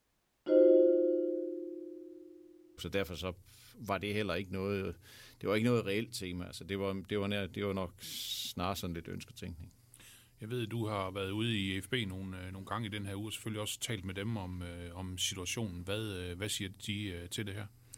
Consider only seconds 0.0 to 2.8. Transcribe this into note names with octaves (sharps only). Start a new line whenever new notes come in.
D#4 F4 F#4 C5 D#5